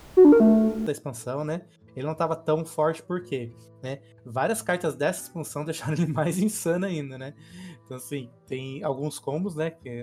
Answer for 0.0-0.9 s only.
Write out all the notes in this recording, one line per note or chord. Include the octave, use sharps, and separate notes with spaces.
F#4
D4
A#4
A3